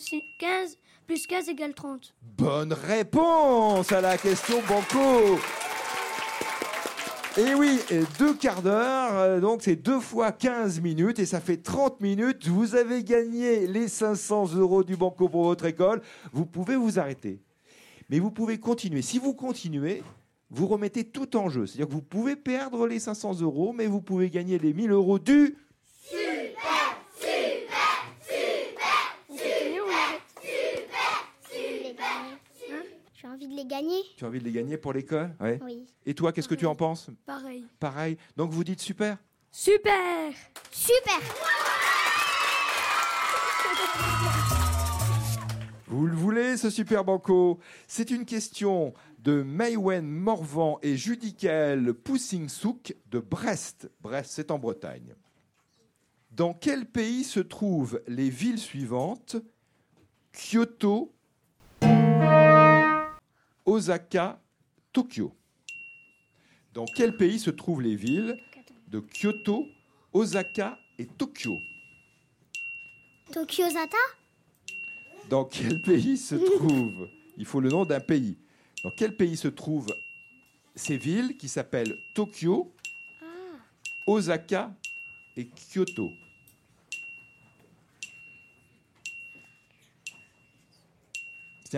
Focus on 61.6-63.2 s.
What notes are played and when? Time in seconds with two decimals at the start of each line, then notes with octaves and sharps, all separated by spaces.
61.82 D#3 A3 A#3
62.21 D#4